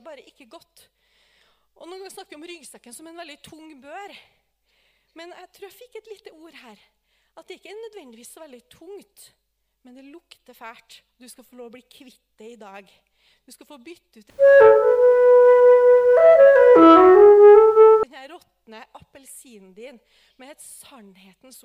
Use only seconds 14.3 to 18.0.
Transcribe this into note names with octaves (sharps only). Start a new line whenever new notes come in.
C#5
A4
B4
B4
E5
C#5
B4
E4
F#4
G#4
G#4
A4
A4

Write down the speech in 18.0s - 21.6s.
den råtne appelsinen din med et sannhetens